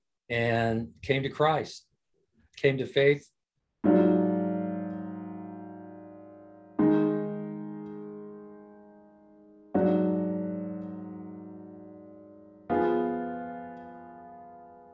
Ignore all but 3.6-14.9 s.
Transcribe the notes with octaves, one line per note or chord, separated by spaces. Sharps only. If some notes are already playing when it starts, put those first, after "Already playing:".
G#2 F#3 D4 F4
D#3 G#3 D#4
G#2 F#3 D4 F#4
F3 B3 F4 G#4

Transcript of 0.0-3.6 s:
And came to Christ, came to faith,